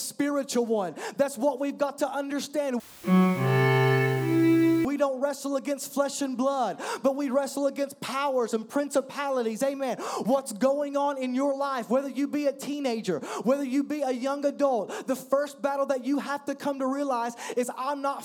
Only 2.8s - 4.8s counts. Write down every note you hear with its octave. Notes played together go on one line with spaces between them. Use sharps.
F#3
C3 A4
E4